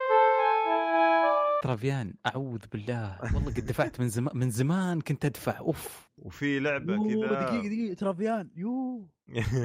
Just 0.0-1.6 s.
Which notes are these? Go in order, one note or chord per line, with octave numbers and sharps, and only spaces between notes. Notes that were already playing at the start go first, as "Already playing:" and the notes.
Already playing: C5
A4
G#5
E4
G#5
D5